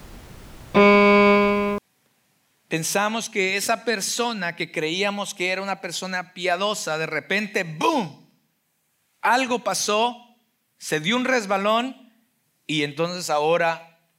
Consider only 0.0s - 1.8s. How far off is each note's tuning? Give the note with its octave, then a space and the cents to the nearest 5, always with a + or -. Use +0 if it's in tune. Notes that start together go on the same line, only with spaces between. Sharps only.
G#3 -35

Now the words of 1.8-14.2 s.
Pensamos que esa persona que creíamos que era una persona piadosa, de repente, ¡boom! Algo pasó, se dio un resbalón y entonces ahora